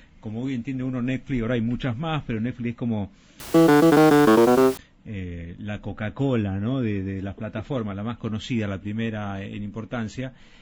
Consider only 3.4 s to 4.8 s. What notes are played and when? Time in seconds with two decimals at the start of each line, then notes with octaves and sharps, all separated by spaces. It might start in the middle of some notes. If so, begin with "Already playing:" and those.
3.54 E3
3.68 D3
3.82 E3
3.92 D3
3.97 D#3
4.11 D3
4.27 A2
4.37 A#2
4.47 B2
4.57 C3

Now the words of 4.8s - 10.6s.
eh, la Coca-Cola, ¿no? De, las plataformas, la más conocida, la primera en importancia.